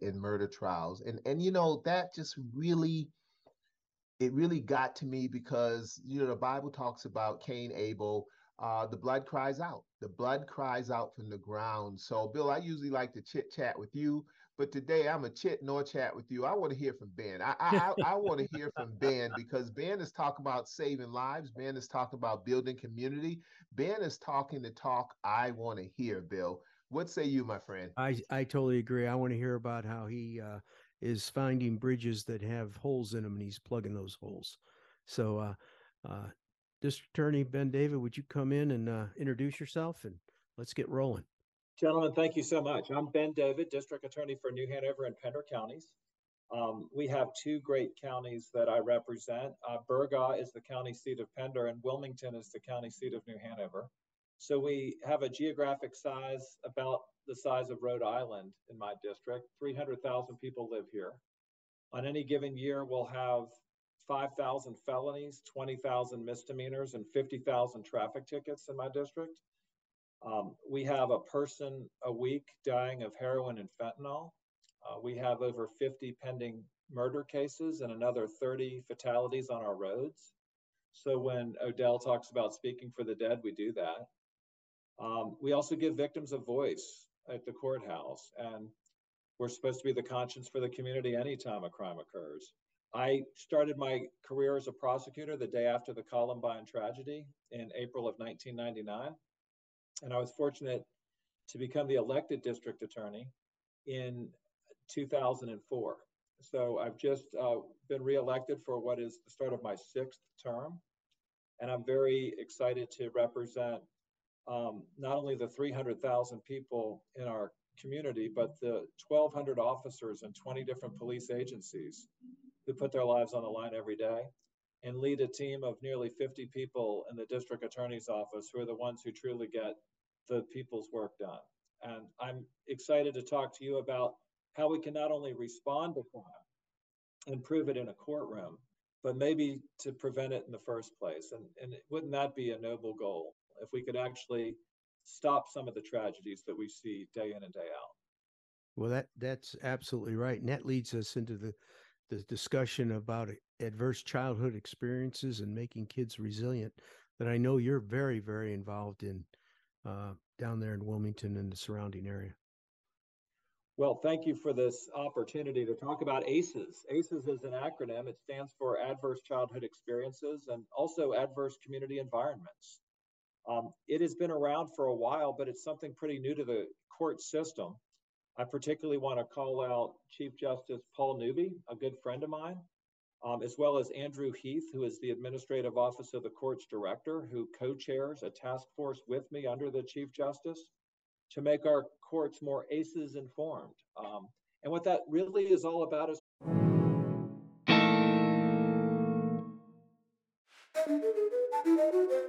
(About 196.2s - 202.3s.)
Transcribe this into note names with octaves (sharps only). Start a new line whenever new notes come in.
B1 A2 D#3 E3 G#3 C#4
A#2 E3 A3 A#3 D#4 A4
D#5
D4
A4
G#4
B4
A5
E4
D#5
F#4
C5